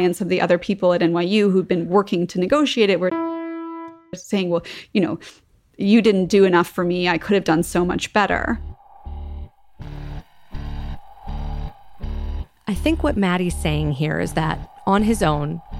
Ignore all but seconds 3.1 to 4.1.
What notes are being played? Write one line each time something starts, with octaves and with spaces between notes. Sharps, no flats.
E4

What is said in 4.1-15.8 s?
saying, well, you know, you didn't do enough for me. I could have done so much better. I think what Maddie's saying here is that on his own,